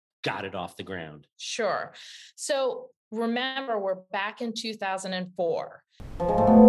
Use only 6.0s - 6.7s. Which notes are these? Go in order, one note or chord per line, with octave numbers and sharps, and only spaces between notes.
F3
G#2 G#3
A2 A3
B2 B3